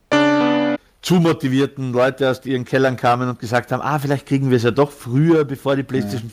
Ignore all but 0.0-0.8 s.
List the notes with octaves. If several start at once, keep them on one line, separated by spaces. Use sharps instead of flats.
C#3 D4 D5
B3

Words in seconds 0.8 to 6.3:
zu motivierten Leute aus ihren Kellern kamen und gesagt haben, ah, vielleicht kriegen wir es ja doch früher, bevor die PlayStation ja.